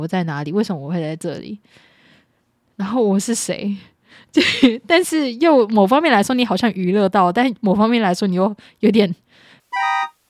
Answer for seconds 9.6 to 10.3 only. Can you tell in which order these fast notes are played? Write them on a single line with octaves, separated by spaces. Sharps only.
B5 G5 A#5 D#6